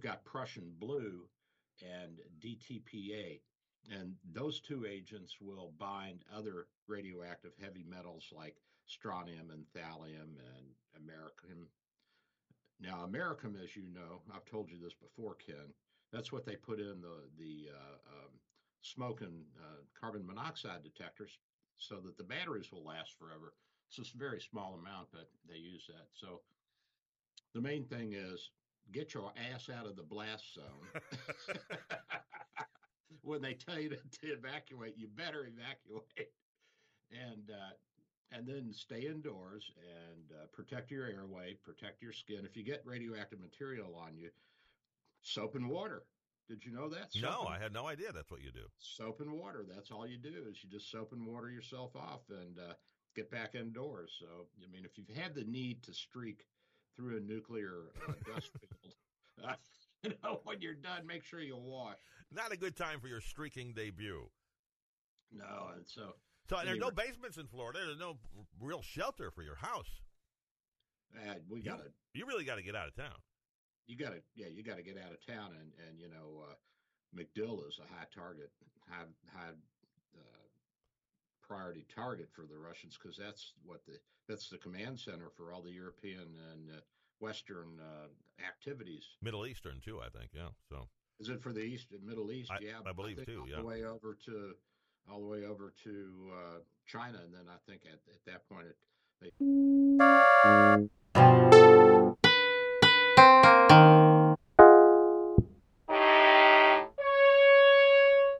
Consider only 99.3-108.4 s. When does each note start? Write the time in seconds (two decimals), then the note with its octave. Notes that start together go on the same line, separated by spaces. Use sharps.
99.41 C#4
100.00 C#5 D5 F5
100.44 G#2
101.15 G2 B2 F3
101.52 A4
102.24 B4
102.82 B4
103.17 C4
103.43 A#3
103.69 D#3
104.59 F4 G#4 D#5 F#5
105.90 A2 D#4 G4
107.00 C#5